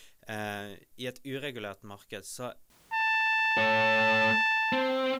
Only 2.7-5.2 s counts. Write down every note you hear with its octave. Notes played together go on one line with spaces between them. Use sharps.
A5
A3 C#5
C4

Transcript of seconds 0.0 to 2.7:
Eh, I et uregulert marked så